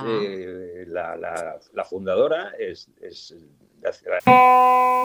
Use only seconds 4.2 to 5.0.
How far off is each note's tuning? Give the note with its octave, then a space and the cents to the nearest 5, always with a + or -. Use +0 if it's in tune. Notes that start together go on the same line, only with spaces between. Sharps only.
B3 +35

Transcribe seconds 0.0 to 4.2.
eh, la, fundadora, es, la,